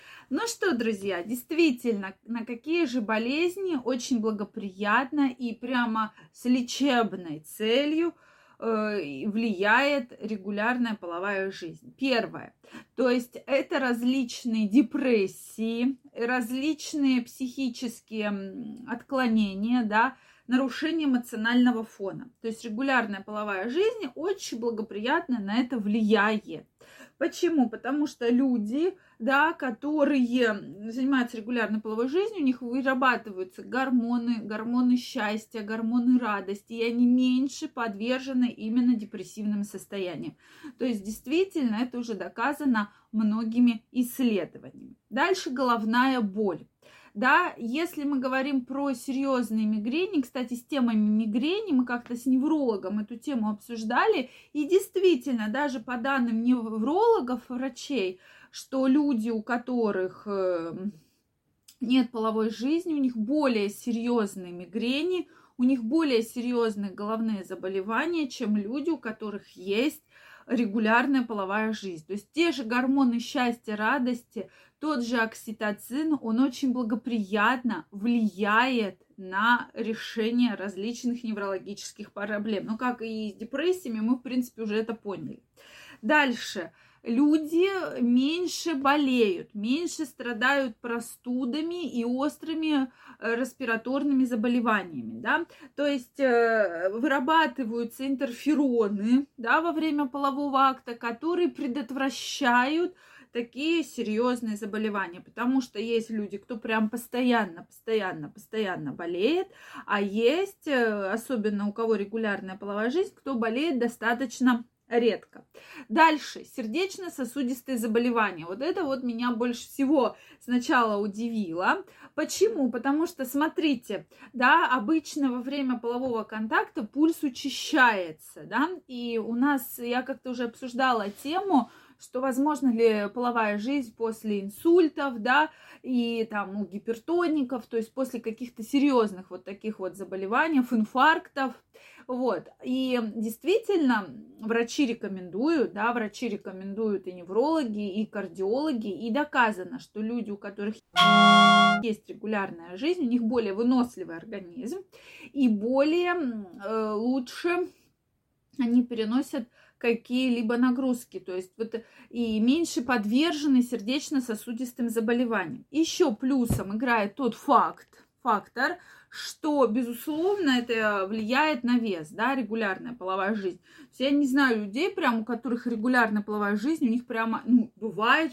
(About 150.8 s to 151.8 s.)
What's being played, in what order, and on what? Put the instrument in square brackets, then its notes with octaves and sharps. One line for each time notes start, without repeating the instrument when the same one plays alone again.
[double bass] F3 G#3 [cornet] F5 [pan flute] C#6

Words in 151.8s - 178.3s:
есть регулярная жизнь, у них более выносливый организм, и более э, лучше они переносят какие-либо нагрузки, то есть вот и меньше подвержены сердечно-сосудистым заболеваниям. Еще плюсом играет тот факт, фактор, что, безусловно, это влияет на вес, да, регулярная половая жизнь. Я не знаю людей, прям у которых регулярная половая жизнь, у них прямо, ну, бывает,